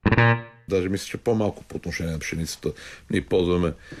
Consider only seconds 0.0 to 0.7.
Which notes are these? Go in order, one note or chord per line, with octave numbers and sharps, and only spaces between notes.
G2
A2
A#2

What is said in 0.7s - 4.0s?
Даже мисля, че по-малко по отношение на пшеницата. Ние ползваме